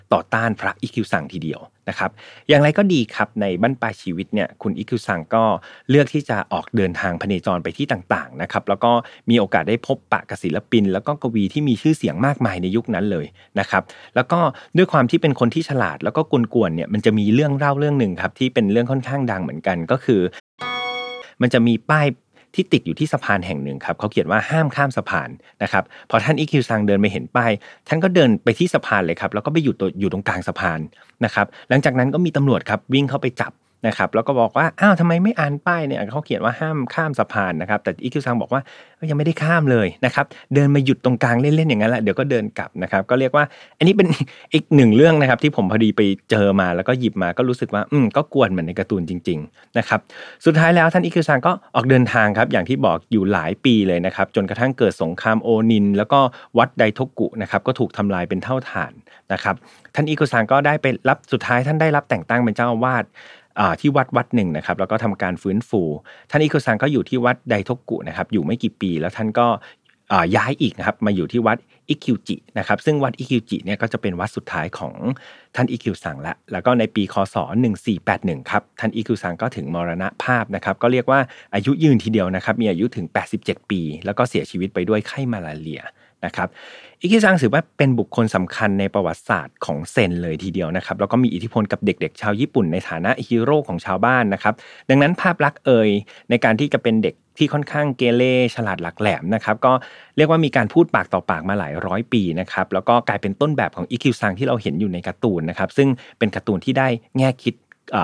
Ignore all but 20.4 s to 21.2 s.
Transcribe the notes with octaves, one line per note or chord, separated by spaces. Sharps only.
B3 C#6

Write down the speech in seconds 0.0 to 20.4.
ต่อต้านพระอีคิวซังทีเดียว นะครับอย่างไรก็ดีครับในบั้นปลายชีวิตเนี่ยคุณอิคิวซังก็เลือกที่จะออกเดินทางพเนจรไปที่ต่างๆนะครับแล้วก็มีโอกาสได้พบปะกับศิลปิน แล้วก็กวีที่มีชื่อเสียงมากมายในยุคนั้นเลยนะครับแล้วก็ด้วยความที่เป็นคนที่ฉลาด แล้วก็กวนๆเนี่ยมันจะมีเรื่องเล่าเรื่องหนึ่งครับที่เป็นเรื่องค่อนข้างดังเหมือนกัน ก็คือ